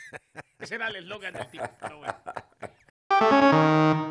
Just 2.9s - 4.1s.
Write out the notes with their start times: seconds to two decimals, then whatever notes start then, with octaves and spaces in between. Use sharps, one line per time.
3.11 G4
3.21 A3
3.31 C#4
3.42 C#4
3.52 D#3